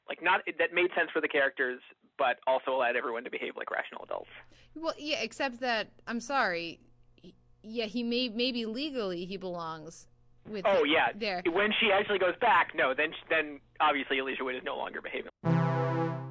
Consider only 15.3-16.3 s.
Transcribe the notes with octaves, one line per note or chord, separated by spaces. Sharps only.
C3 E3